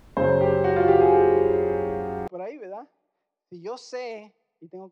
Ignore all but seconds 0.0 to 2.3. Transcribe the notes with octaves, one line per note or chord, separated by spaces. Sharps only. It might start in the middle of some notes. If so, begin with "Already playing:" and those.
F#2 C#3 F#3 C5
G4
F#4
F4
G4
G#4